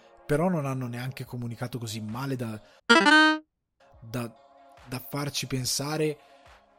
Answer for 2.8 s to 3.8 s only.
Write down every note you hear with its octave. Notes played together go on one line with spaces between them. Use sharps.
A#3
E4
G3
D4
D#4